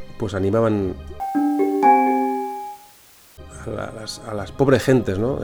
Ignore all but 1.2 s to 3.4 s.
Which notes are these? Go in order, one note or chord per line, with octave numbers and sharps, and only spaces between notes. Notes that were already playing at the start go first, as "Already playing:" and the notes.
Already playing: G5
D4
G4
C4 G#5
G4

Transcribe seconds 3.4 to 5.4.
a las, pobres gentes, ¿no?